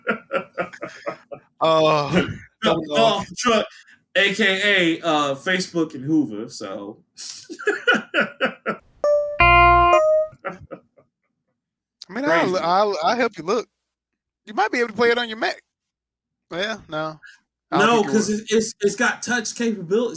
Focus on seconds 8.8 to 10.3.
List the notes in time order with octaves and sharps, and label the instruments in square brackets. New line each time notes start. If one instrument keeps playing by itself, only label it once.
[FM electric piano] D5
[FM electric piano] B1 [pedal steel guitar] F4
[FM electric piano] D#5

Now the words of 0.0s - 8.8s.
Oh, fell off the truck, aka uh, Facebook and Hoover. So